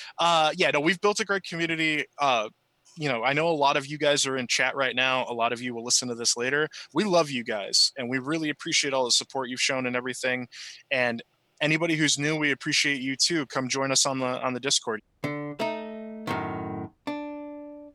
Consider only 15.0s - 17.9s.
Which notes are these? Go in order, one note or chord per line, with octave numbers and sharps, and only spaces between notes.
D3
A3 D#4
F#2 A2 D#3
D4